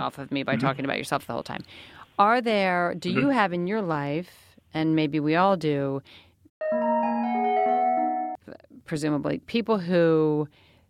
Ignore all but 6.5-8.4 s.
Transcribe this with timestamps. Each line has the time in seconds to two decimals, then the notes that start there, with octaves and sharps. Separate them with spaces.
6.61 D#5
6.72 A#3
6.82 A#5
7.03 A#3 G#5
7.24 F#5
7.35 G#4
7.44 F#5
7.56 E5
7.66 B3 F#5
7.97 D#4